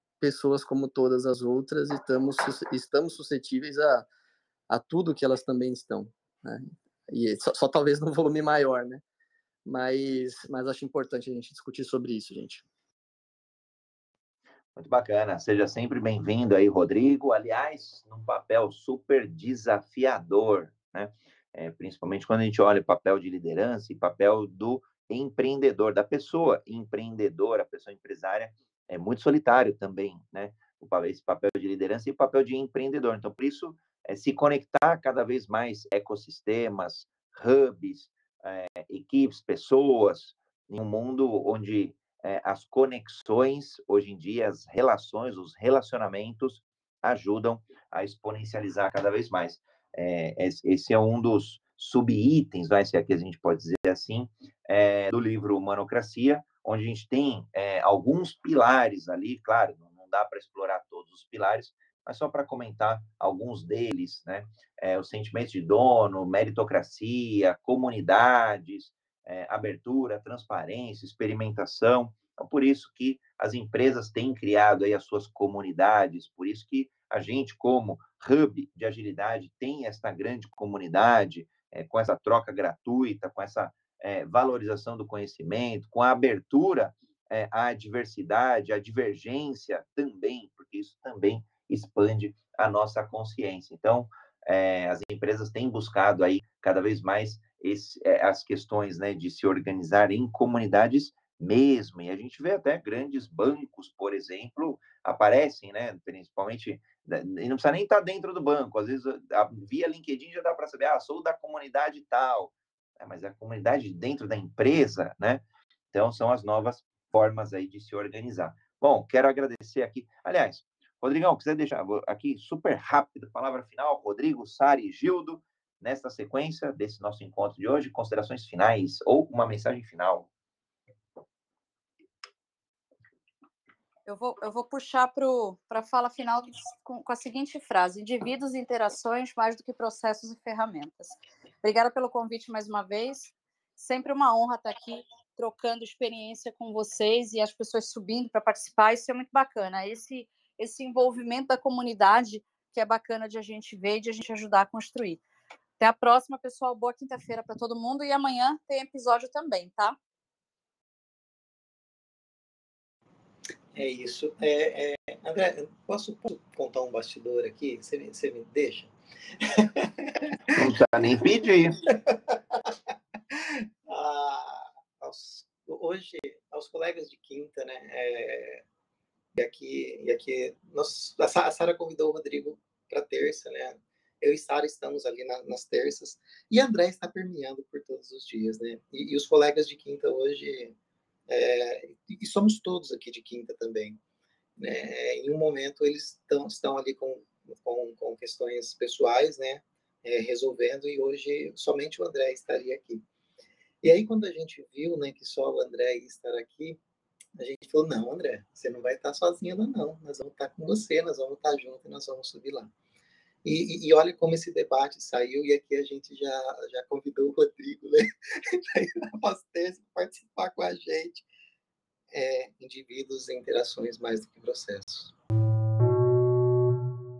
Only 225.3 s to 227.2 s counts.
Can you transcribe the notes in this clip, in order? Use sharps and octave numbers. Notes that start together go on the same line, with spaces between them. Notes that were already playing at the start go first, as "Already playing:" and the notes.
Already playing: A2
B2